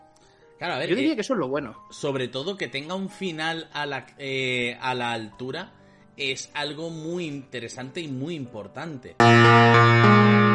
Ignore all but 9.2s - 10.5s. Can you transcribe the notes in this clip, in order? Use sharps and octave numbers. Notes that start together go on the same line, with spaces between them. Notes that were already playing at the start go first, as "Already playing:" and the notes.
Already playing: A#2
A#3
A#2
G#3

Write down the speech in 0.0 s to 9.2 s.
Claro, a ver, Yo diría eh, que eso es lo bueno. sobre todo que tenga un final a la, eh, a la altura es algo muy interesante y muy importante.